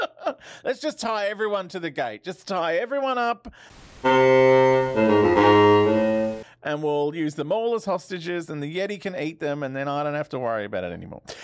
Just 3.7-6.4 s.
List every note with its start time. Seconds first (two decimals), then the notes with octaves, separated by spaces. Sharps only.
4.05 C3
4.96 A2
5.08 G#2
5.23 F2
5.36 G#2
5.87 A2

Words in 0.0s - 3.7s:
Let's just tie everyone to the gate. Just tie everyone up